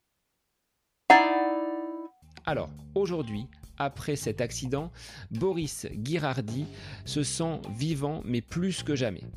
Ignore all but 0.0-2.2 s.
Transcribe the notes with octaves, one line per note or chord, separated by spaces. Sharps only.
D#4 E4 D5 F#5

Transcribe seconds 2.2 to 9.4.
Alors, aujourd'hui, après cet accident, Boris Girardi se sent vivant mais plus que jamais.